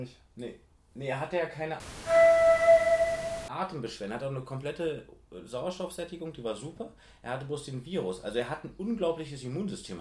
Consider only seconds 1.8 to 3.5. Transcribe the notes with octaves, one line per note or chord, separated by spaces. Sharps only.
E5